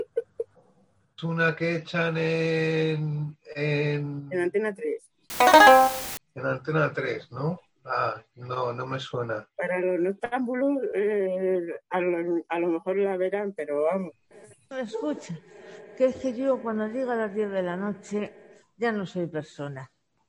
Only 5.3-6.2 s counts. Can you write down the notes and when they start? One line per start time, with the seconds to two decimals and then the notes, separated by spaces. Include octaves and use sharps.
5.40 B3
5.47 F#4
5.54 D#4
5.60 G#4
5.67 C4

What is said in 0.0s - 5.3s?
Es una que echan en, en, En Antena 3.